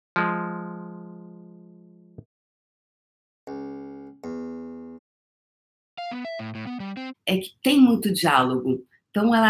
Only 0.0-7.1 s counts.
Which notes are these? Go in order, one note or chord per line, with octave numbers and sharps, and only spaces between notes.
F3 G#3
C#2
E2
F5
B3
E5
A2
A2
B3
G3
C4